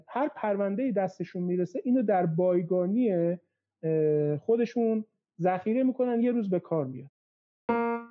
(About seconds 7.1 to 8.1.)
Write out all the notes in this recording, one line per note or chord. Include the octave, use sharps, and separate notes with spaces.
A#3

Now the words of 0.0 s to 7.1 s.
هر پرونده دستشون می‌رسه اینو در بایگانی خودشون ذخیره می‌کنن یه روز به کار میاد.